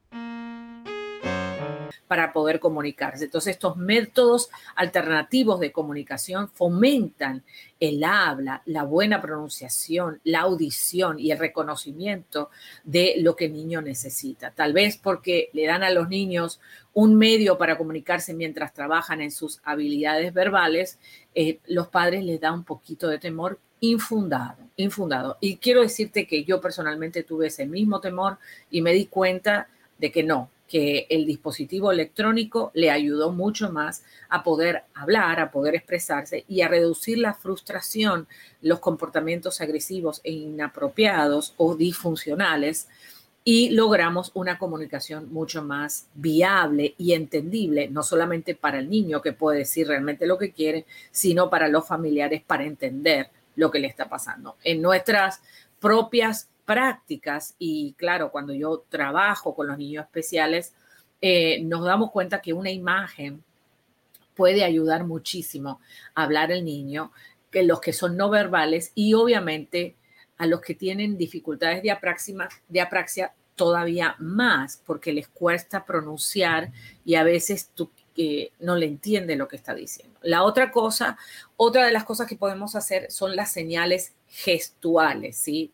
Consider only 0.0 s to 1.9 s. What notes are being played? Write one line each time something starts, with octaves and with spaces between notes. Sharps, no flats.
A#3
G#4
F#2 C5 C#5
D3 D#3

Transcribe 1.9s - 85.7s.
para poder comunicarse. Entonces, estos métodos alternativos de comunicación fomentan el habla, la buena pronunciación, la audición y el reconocimiento de lo que el niño necesita. Tal vez porque le dan a los niños un medio para comunicarse mientras trabajan en sus habilidades verbales, eh, los padres les da un poquito de temor infundado, infundado. Y quiero decirte que yo personalmente tuve ese mismo temor y me di cuenta de que no, que el dispositivo electrónico le ayudó mucho más a poder hablar, a poder expresarse y a reducir la frustración, los comportamientos agresivos e inapropiados o disfuncionales y logramos una comunicación mucho más viable y entendible, no solamente para el niño que puede decir realmente lo que quiere, sino para los familiares para entender lo que le está pasando. En nuestras propias prácticas y claro, cuando yo trabajo con los niños especiales, eh, nos damos cuenta que una imagen puede ayudar muchísimo a hablar el niño, que los que son no verbales y obviamente a los que tienen dificultades de apraxia, de apraxia todavía más, porque les cuesta pronunciar y a veces que no le entiende lo que está diciendo. La otra cosa, otra de las cosas que podemos hacer son las señales gestuales, ¿sí?